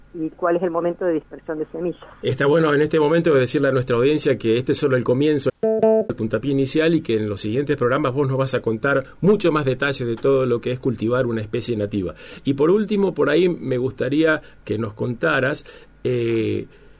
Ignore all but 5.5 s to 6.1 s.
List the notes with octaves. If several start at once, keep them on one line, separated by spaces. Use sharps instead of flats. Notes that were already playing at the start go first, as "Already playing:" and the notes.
A3
A3